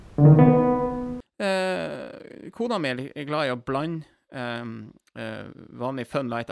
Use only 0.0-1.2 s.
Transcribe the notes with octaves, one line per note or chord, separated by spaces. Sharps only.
D3
D#3
C3
B3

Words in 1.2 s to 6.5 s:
Uh, kona mi er glad i å blande um, uh, vanlig Funlight